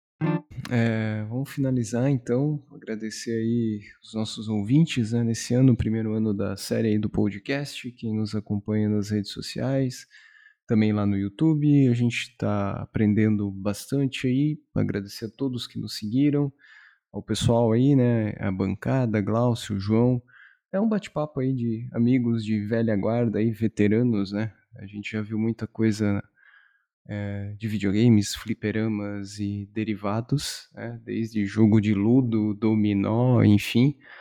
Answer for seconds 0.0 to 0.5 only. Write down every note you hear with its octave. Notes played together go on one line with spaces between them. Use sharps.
D#3 F3 D4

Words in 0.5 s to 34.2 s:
é, vamos finalizar então. Agradecer aí os nossos ouvintes né, nesse ano, primeiro ano da série aí do podcast, quem nos acompanha nas redes sociais, também lá no YouTube. A gente está aprendendo bastante aí. Agradecer a todos que nos seguiram, ao pessoal aí, né? A bancada, Glaucio, João. É um bate-papo aí de amigos de velha guarda aí, veteranos, né? A gente já viu muita coisa é, de videogames, fliperamas e derivados, né? desde jogo de ludo, dominó, enfim,